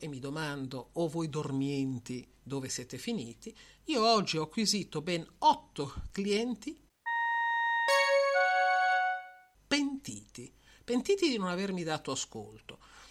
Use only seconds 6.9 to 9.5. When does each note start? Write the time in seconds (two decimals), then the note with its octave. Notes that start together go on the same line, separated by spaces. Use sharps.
7.07 A#5
7.88 C#5 C#7
8.35 F#5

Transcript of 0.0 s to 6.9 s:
e mi domando o voi dormienti dove siete finiti, io oggi ho acquisito ben 8 clienti